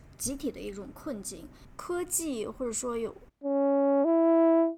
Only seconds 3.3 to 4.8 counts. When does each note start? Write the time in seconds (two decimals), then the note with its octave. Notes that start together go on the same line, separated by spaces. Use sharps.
3.44 C#4
4.05 E4